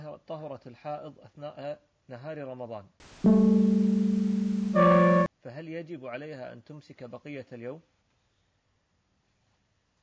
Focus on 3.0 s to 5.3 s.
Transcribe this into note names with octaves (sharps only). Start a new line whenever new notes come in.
G3 A3
F3 C#5 D5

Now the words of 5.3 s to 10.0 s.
فهل يجب عليها أن تمسك بقية اليوم؟